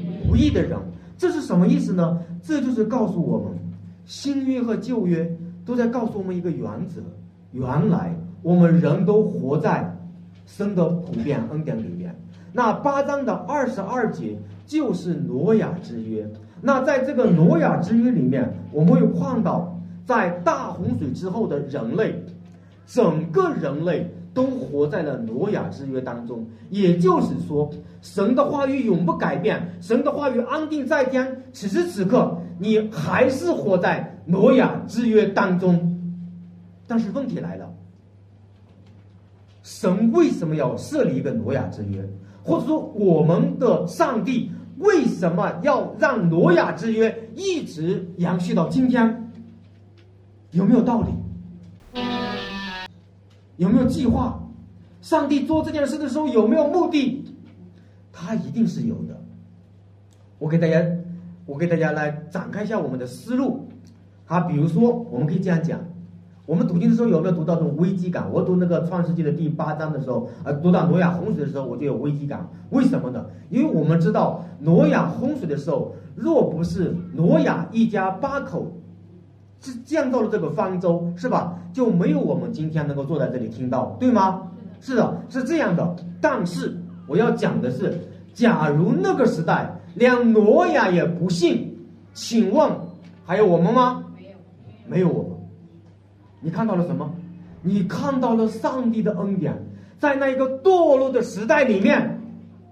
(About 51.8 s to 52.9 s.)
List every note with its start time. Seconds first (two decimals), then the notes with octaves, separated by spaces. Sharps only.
51.95 A#2 G3 A3 B3
52.10 A3
52.23 G#3
52.36 G3
52.49 G3
52.67 F#3